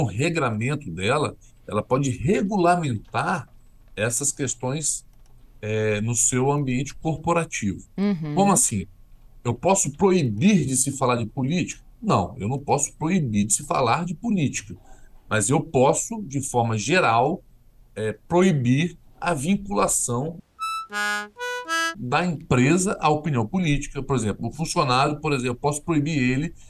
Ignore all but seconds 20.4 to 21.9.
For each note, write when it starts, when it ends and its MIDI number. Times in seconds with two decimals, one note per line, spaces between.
20.61 20.80 88
20.92 21.21 56
21.39 21.59 71
21.67 21.88 64